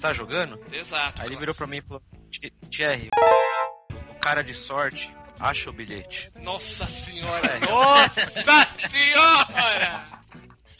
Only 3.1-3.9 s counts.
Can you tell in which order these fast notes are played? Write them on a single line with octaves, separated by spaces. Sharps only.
G#5 A#4 E5 A5 C5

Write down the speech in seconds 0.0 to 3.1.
tá jogando? Exato. Aí ele virou pra mim e falou, "Thi- Thierry,